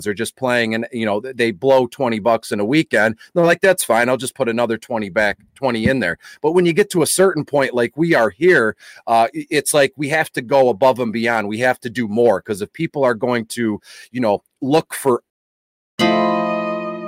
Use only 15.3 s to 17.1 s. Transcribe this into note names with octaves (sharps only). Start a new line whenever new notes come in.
F3 A3 E4 C5 D#5 B5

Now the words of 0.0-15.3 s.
They're just playing, and you know, they blow twenty bucks in a weekend. They're like, that's fine. I'll just put another twenty back, twenty in there. But when you get to a certain point, like we are here, uh, it's like we have to go above and beyond. We have to do more because if people are going to, you know, look for